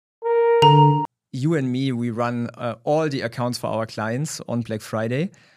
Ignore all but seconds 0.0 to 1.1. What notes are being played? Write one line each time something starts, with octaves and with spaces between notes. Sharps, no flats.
A#4
D3 A#5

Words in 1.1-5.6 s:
you and me we run uh, all the accounts for our clients on Black Friday,